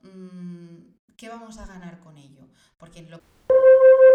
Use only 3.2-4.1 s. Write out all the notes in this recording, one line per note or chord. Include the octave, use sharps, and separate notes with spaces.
C5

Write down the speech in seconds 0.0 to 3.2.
mm, ¿qué vamos a ganar con ello? Porque lo